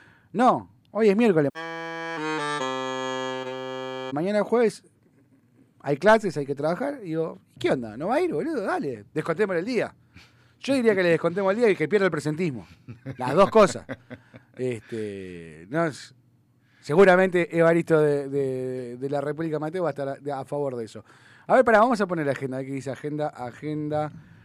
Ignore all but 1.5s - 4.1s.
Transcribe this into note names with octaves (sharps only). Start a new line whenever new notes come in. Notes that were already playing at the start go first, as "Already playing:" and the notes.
E3
D#3
D3
C3
C3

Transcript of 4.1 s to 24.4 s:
mañana es jueves. Hay clases, hay que trabajar. Y digo, ¿qué onda? ¿No va a ir, boludo? Dale, descontemos el día. Yo diría que le descontemos el día y que pierda el presentismo. Las dos cosas. Este, no, seguramente Evaristo de, de- de la República Mateo va a estar a, a favor de eso. A ver, pará, vamos a poner la agenda. Aquí dice agenda, agenda.